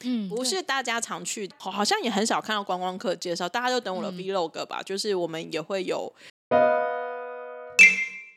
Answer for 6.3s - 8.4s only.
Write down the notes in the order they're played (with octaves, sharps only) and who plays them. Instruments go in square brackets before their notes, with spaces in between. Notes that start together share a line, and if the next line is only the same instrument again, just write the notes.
[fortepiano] B3 D#5 F5
[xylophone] C7 D7 E7